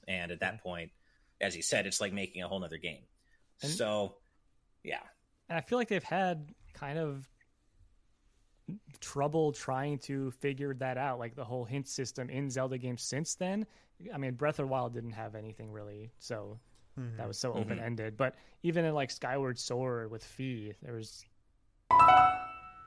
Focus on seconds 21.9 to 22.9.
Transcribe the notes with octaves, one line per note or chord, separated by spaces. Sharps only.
B5
E6
F#5
E6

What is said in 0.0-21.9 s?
And at that point, as he said, it's like making a whole nother game. And so, yeah and I feel like they've had kind of trouble trying to figure that out, like the whole hint system in Zelda games since then. I mean, Breath of the Wild didn't have anything really, so mm-hmm. that was so mm-hmm. open ended. But even in like Skyward Sword with Fi, there was